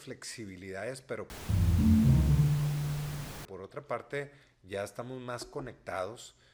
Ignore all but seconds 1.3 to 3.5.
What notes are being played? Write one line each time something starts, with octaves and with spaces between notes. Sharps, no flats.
G1 E2
F2 A3 A#3 D4
C#2 C3 D#3 E3
D3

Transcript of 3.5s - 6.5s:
por otra parte ya estamos más conectados.